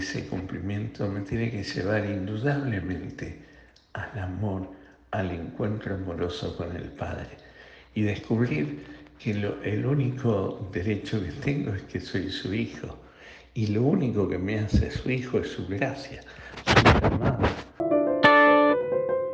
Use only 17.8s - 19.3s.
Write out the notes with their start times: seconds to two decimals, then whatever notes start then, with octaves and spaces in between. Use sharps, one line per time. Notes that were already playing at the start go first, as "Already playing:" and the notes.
Already playing: E4 F4 D5 E5 F5
17.91 D4 D5
18.07 C5
18.24 D4 A4 D5
18.47 C5
18.69 B4
18.81 B4
18.92 C5
19.09 C5